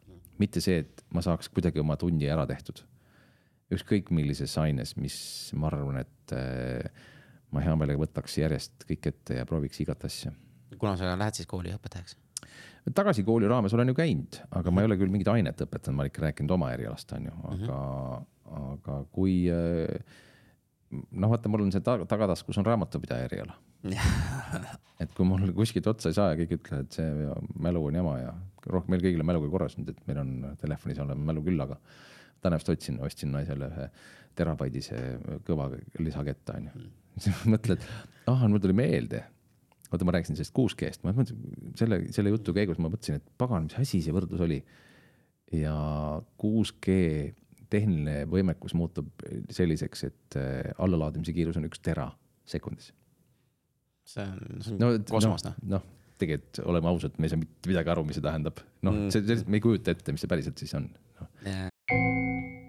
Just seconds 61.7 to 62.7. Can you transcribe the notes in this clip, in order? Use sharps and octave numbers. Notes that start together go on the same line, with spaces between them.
A1 C4 B4 F#5 C7 C#7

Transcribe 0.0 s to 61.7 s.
mitte see, et ma saaks kuidagi oma tunni ära tehtud. ükskõik millises aines, mis ma arvan, et äh, ma hea meelega võtaks järjest kõik ette ja prooviks igat asja. Kuna sa lähed siis kooli õpetajaks? tagasi kooli raames olen ju käinud, aga ma ei ole küll mingit ainet õpetanud, ma olen ikka rääkinud oma erialast, on ju, aga mm, -hmm. aga kui. noh, vaata, mul on see tagataskus on raamatupidaja eriala et kui mul kuskilt otsa ei saa ja kõik ütlevad, et see mälu on jama ja rohkem meil kõigil on mäluga korras nüüd, et meil on telefonis oleme mälu küll, aga. Tanevist otsin, ostsin naisele ühe terabaidise kõva lisaketta, on ju. siis mõtled, ah, mul tuli meelde vaata, ma rääkisin sellest 6G-st, ma mõtlesin selle, selle jutu käigus ma mõtlesin, et pagan, mis asi see võrdlus oli. ja 6G tehniline võimekus muutub selliseks, et äh, allalaadimise kiirus on üks tera sekundis. see on, see on no, kosmos noh no, no, tegelikult oleme ausad, me ei saa mitte midagi aru, mis see tähendab. noh mm., see, me ei kujuta ette, mis see päriselt siis on no..